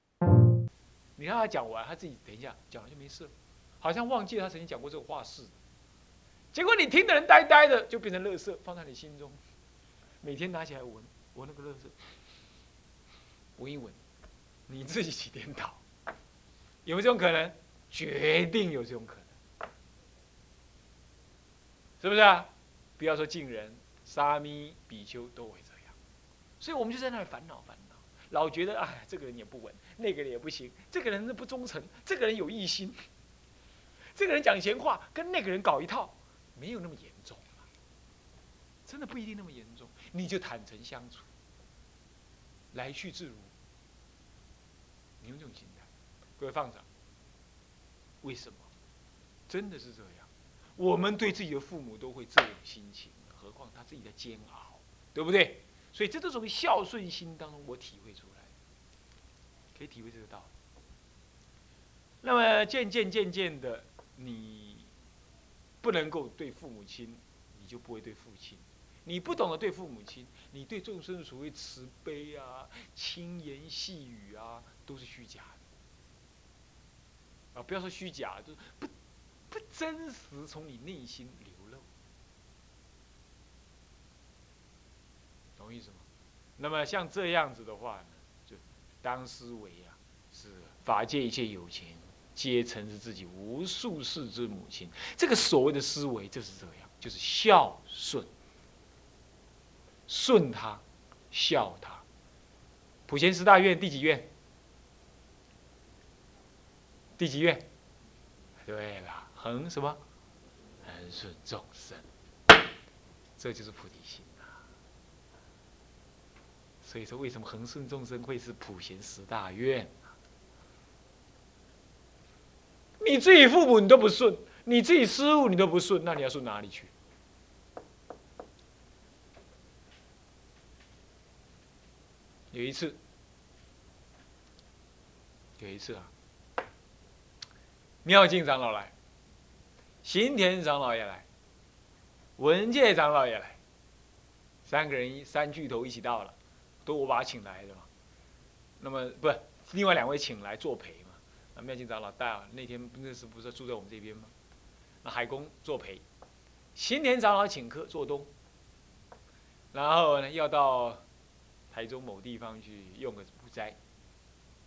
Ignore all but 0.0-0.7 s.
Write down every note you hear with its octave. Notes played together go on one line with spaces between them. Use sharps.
G2 A#2 F3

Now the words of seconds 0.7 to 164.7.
你让他讲完，他自己等一下讲了就没事了，好像忘记了他曾经讲过这个话似的。结果你听的人呆呆的，就变成乐色，放在你心中，每天拿起来闻闻那个乐色，闻一闻，你自己起颠倒，有没有这种可能？决定有这种可能，是不是啊？不要说敬人，沙弥、比丘都会这样，所以我们就在那里烦恼烦恼，老觉得哎，这个人也不稳，那个人也不行，这个人不忠诚，这个人有异心，这个人讲闲话，跟那个人搞一套。没有那么严重真的不一定那么严重。你就坦诚相处，来去自如。你用这种心态，各位放着。为什么？真的是这样。我们对自己的父母都会这种心情，何况他自己的煎熬，对不对？所以这都是从孝顺心当中我体会出来，可以体会这个道理。那么渐渐渐渐的，你。不能够对父母亲，你就不会对父亲。你不懂得对父母亲，你对众生所谓慈悲啊、轻言细语啊，都是虚假的。啊，不要说虚假，就是不不真实，从你内心流露，懂意思吗？那么像这样子的话呢，就当思维啊，是法界一切有情。皆曾是自己无数世之母亲，这个所谓的思维就是这样，就是孝顺，顺他，孝他。普贤十大愿第几愿？第几愿？对了，恒什么？恒顺众生，这就是菩提心。所以说，为什么恒顺众生会是普贤十大愿？你自己父母你都不顺，你自己师傅你都不顺，那你要顺哪里去？有一次，有一次啊，妙净长老来，行田长老也来，文界长老也来，三个人三巨头一起到了，都我把他请来的嘛。那么不是另外两位请来作陪嘛？那。妙净长老大，那天那时不是住在我们这边吗？那海公作陪，新田长老请客做东，然后呢要到台中某地方去用个午斋。